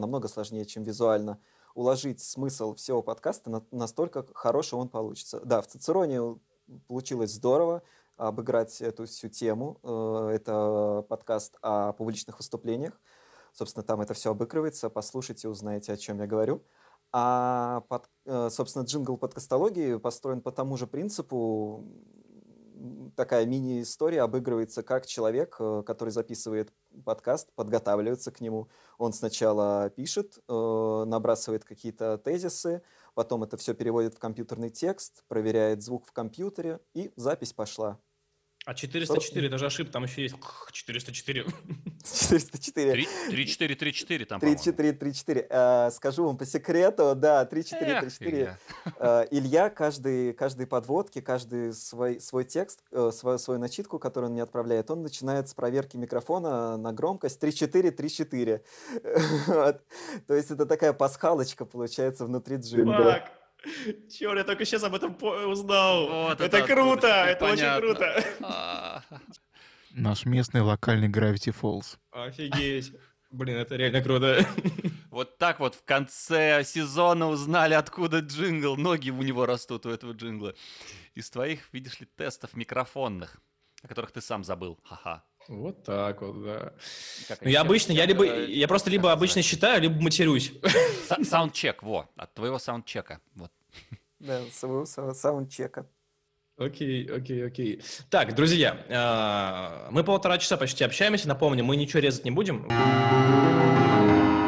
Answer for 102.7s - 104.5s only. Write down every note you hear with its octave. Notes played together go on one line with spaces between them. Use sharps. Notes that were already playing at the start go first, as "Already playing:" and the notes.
Already playing: A#2
C3
C3
C#3
E3
C3
A#2
G#2
F2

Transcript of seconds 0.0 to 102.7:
намного сложнее, чем визуально, уложить смысл всего подкаста, на, настолько хороший он получится. Да, в Цицероне получилось здорово обыграть эту всю тему. Э, это подкаст о публичных выступлениях. Собственно, там это все обыгрывается. Послушайте, узнаете, о чем я говорю. А, под, э, собственно, джингл подкастологии построен по тому же принципу такая мини-история обыгрывается, как человек, э, который записывает подкаст, подготавливается к нему. Он сначала пишет, э, набрасывает какие-то тезисы, потом это все переводит в компьютерный текст, проверяет звук в компьютере, и запись пошла. А 404, это же ошибка, там еще есть 404. 404. 3-4-3-4 там, 3-4-3-4. Э, скажу вам по секрету, да, 3-4-3-4. Э, Илья каждый, каждой подводки, каждый свой, свой текст, э, свою, свою начитку, которую он мне отправляет, он начинает с проверки микрофона на громкость 3-4-3-4. То есть это такая пасхалочка получается внутри джингла. Черт, я только сейчас об этом узнал. Вот это, это круто, это понятно. очень круто. А. Наш местный локальный Gravity Falls. Офигеть. Блин, это реально круто. Вот так вот в конце сезона узнали, откуда джингл. Ноги у него растут у этого джингла. Из твоих, видишь ли, тестов микрофонных, о которых ты сам забыл. Ха-ха. Вот так вот, да. ну, я обычно, я либо, я просто либо обычно считаю, либо матерюсь. Саундчек, во, от твоего саундчека, вот. Да, своего саундчека. Окей, окей, окей. Так, друзья, а, мы полтора часа почти общаемся. Напомню, мы ничего резать не будем.